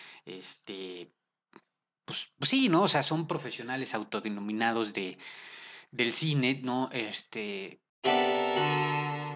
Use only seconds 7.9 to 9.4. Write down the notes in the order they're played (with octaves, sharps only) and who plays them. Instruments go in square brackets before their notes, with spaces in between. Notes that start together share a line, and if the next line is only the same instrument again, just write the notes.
[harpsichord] C3 B3 D4 [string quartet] A4 A#4
[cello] D3 [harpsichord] F#4